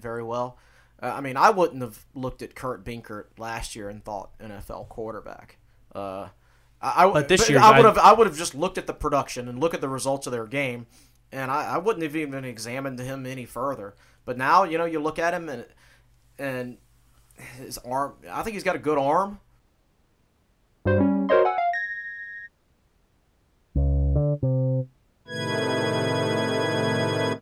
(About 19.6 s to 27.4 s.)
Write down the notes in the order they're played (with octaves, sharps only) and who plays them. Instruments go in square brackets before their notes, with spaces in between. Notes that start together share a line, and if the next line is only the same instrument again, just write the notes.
[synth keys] G2 G3 F#4 C5
G3 C#4
F#4 A#4 C5 C#5 D#5 C6
F#5 G#5 E6
F5
G#6 A#6
[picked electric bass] C#2
D3
C3
[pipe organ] A2 C3 D#3 A3 B4 G#6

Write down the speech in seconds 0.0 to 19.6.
very well. Uh, I mean, I wouldn't have looked at Kurt Benkert last year and thought NFL quarterback. Uh, I, But this year, I would have I would have just looked at the production and look at the results of their game, and I, I wouldn't have even examined him any further. But now, you know, you look at him and and his arm. I think he's got a good arm,